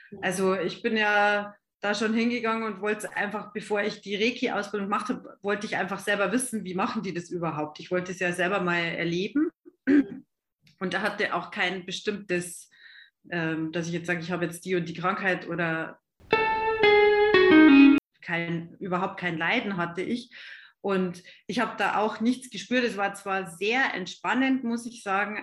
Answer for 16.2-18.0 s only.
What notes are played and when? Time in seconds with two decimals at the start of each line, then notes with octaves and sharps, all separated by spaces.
16.33 A4
16.83 G#4
17.34 F#4
17.51 D#4
17.68 C#4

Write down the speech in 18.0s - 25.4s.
kein, überhaupt kein Leiden hatte ich. Und ich habe da auch nichts gespürt. Es war zwar sehr entspannend, muss ich sagen.